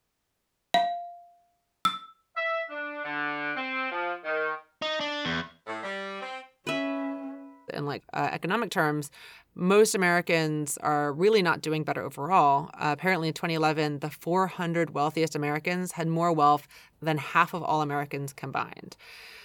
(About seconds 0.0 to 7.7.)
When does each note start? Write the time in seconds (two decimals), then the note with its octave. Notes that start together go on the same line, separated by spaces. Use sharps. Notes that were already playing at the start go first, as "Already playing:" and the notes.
0.74 F5
1.85 E6
2.36 E5
2.69 D4
3.04 D3
3.56 C4
3.92 F3
4.24 D#3
4.82 D#4
5.01 D4
5.25 E2
5.67 A2
5.83 G3
6.21 C4
6.67 C#4 B4 E5